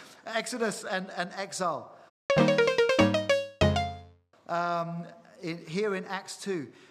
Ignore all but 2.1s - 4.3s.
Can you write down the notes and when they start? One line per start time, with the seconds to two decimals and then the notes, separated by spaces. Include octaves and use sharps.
2.30 C#5
2.37 D#3 G3 A#3 D#4 C5
2.48 C#5
2.58 A#4
2.67 C5
2.78 A#4
2.89 C5
2.99 G#2 G3 A#3 D#4 C#5
3.14 D#5
3.29 C#5
3.61 F2 C#3 G#3 D#5
3.76 F5